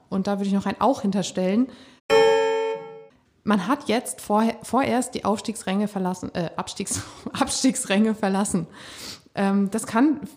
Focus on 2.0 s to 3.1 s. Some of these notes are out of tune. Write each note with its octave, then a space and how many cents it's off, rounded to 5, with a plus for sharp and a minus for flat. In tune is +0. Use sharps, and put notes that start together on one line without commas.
C#4 -20 A4 +30